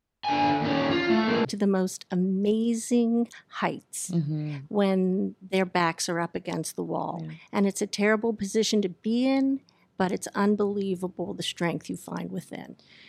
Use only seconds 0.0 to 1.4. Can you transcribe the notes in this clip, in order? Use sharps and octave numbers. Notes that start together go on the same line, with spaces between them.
D3 G#5
D#2 C#4
F4
A3
G#3 A#3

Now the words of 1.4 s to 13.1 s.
to the most amazing heights Mm-hmm. when their backs are up against the wall. And it's a terrible position to be in, but it's unbelievable the strength you find within.